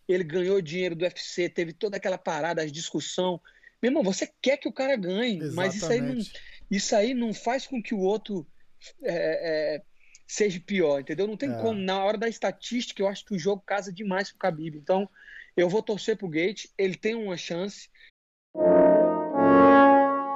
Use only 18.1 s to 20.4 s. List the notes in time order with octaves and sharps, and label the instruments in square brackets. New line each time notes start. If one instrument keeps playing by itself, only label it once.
[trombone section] F#2 F3 A3 D#4
A#2 F#3 A3 C#4